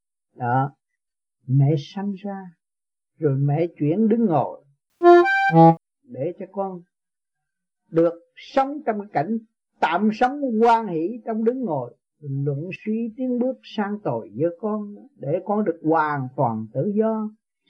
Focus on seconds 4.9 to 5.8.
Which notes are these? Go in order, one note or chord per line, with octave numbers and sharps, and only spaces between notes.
F4
G5
E3